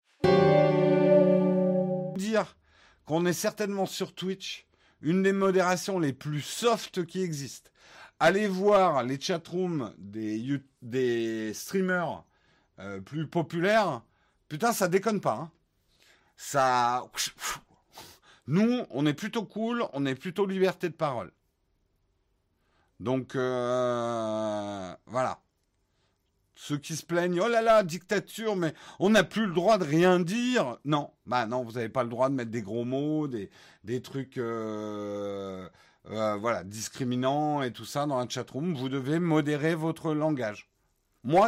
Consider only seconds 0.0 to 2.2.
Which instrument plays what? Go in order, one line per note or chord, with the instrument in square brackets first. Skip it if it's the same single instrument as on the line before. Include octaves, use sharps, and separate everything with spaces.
[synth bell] D#3 F#3 [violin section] D4 [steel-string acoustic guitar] F#4 G4 C5 [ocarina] C#5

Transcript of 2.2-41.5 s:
dire qu'on est certainement sur Twitch une des modérations les plus soft qui existent. Allez voir les chatrooms des, des streamers euh, plus populaires. Putain, ça déconne pas. Hein. Ça. Nous, on est plutôt cool, on est plutôt liberté de parole. Donc euh, voilà. Ceux qui se plaignent, oh là là, dictature, mais on n'a plus le droit de rien dire. Non, bah non, vous n'avez pas le droit de mettre des gros mots, des, des trucs, euh, euh, voilà, discriminants et tout ça dans la chatroom. Vous devez modérer votre langage. Moi,